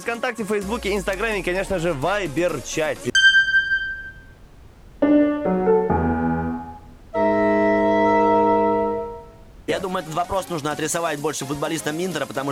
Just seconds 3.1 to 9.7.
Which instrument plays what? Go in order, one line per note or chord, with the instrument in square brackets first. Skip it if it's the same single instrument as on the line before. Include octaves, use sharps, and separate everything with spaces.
[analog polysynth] G6
[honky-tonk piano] D4
F#3
A4
E2
[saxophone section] G#2 A#4 E5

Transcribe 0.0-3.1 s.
ВКонтакте, Фейсбуке, Инстаграме и, конечно же, Вайбер-чате.